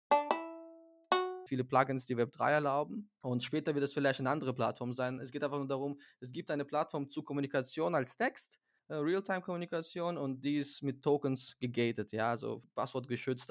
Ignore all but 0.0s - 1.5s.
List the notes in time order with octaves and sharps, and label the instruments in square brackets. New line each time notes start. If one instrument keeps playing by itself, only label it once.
[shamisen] D4
E4
F#4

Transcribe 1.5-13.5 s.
viele Plugins, die Web3 erlauben. Und später wird es vielleicht eine andere Plattform sein. Es geht einfach nur darum, es gibt eine Plattform zur Kommunikation als Text Realtime-Kommunikation und die ist mit Tokens gegated, ja, also Passwort geschützt,